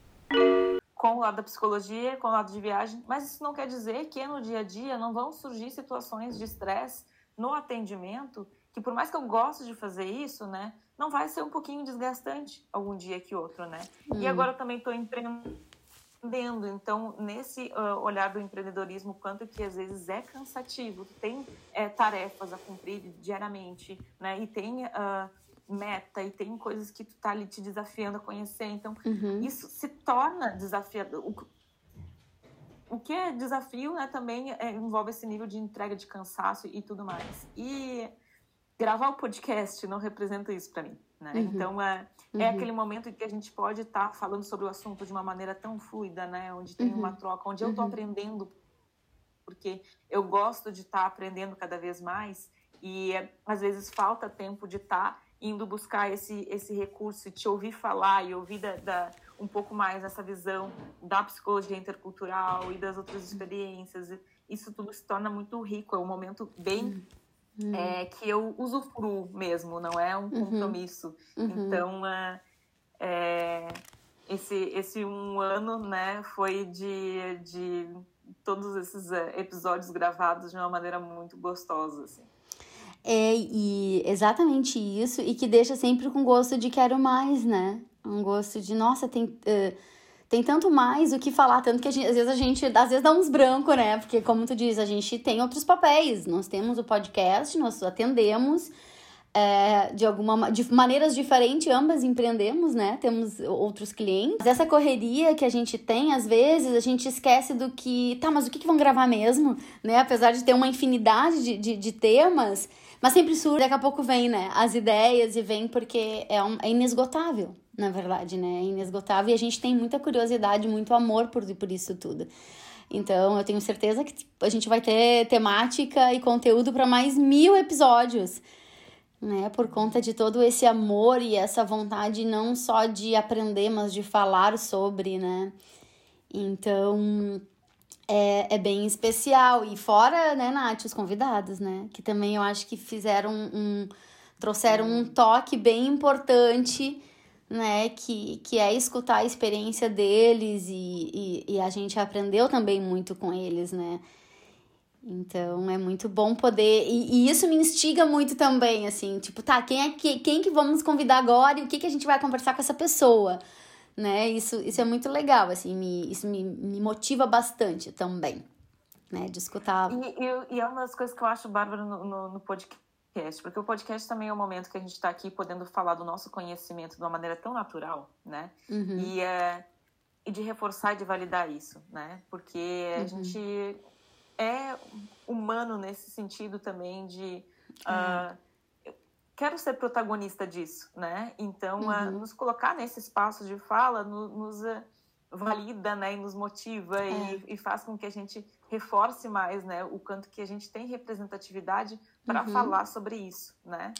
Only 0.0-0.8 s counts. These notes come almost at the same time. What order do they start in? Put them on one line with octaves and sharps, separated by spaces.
C#4 A#4 F#4 E5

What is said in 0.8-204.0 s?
com o lado da psicologia, com o lado de viagem, mas isso não quer dizer que no dia a dia não vão surgir situações de estresse no atendimento, que por mais que eu goste de fazer isso, né, não vai ser um pouquinho desgastante algum dia que outro, né? Hum. E agora eu também estou empreendendo, então nesse uh, olhar do empreendedorismo, quanto que às vezes é cansativo, tem é, tarefas a cumprir diariamente, né? E tem uh, meta e tem coisas que tu tá ali te desafiando a conhecer. Então, uhum. isso se torna desafiador. O, o que é desafio, né, também é, envolve esse nível de entrega de cansaço e tudo mais. E gravar o podcast não representa isso para mim, né? Uhum. Então, é, é uhum. aquele momento em que a gente pode estar tá falando sobre o assunto de uma maneira tão fluida, né? Onde tem uma uhum. troca, onde eu estou uhum. aprendendo, porque eu gosto de estar tá aprendendo cada vez mais e às vezes falta tempo de estar tá indo buscar esse, esse recurso e te ouvir falar e ouvir da, da, um pouco mais essa visão da psicologia intercultural e das outras experiências. Isso tudo se torna muito rico, é um momento bem uhum. é, que eu usufruo mesmo, não é um uhum. compromisso. Uhum. Então, é, é, esse, esse um ano né, foi de, de todos esses é, episódios gravados de uma maneira muito gostosa. Assim. É, e exatamente isso, e que deixa sempre com gosto de quero mais, né? Um gosto de, nossa, tem, uh, tem tanto mais o que falar, tanto que gente, às vezes a gente, às vezes dá uns brancos, né? Porque, como tu diz, a gente tem outros papéis. Nós temos o podcast, nós atendemos é, de alguma de maneiras diferentes, ambas empreendemos, né? Temos outros clientes. Mas essa correria que a gente tem, às vezes, a gente esquece do que. Tá, mas o que, que vão gravar mesmo? Né? Apesar de ter uma infinidade de, de, de temas, mas sempre surge, daqui a pouco vem, né? As ideias e vem porque é, um, é inesgotável, na verdade, né? É inesgotável e a gente tem muita curiosidade, muito amor por, por isso tudo. Então, eu tenho certeza que a gente vai ter temática e conteúdo para mais mil episódios, né? Por conta de todo esse amor e essa vontade não só de aprender, mas de falar sobre, né? Então, é, é bem especial. E fora, né, Nath, os convidados, né? Que também eu acho que fizeram um. trouxeram um toque bem importante, né? Que, que é escutar a experiência deles e, e, e a gente aprendeu também muito com eles, né? Então é muito bom poder. E, e, isso me instiga muito também, assim, tipo, tá, quem é que, quem que vamos convidar agora e o que, que a gente vai conversar com essa pessoa? né? Isso, isso é muito legal, assim, me, isso me, me motiva bastante também, né? De escutar. E, e, e é uma das coisas que eu acho bárbaro no, no, no podcast, porque o podcast também é o momento que a gente está aqui podendo falar do nosso conhecimento de uma maneira tão natural, né? Uhum. E, é, e de reforçar e de validar isso, né? Porque a uhum. gente é humano nesse sentido também de. Uh, quero ser protagonista disso, né? Então, uhum. nos colocar nesse espaço de fala no, nos uh, valida, né? E nos motiva é. e, e, faz com que a gente reforce mais, né? O quanto que a gente tem representatividade para uhum. falar sobre isso, né?